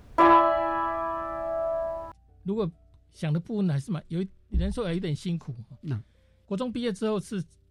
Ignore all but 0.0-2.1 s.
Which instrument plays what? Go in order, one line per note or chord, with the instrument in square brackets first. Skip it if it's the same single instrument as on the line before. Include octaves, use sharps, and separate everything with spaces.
[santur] E4 D5 E5 G#5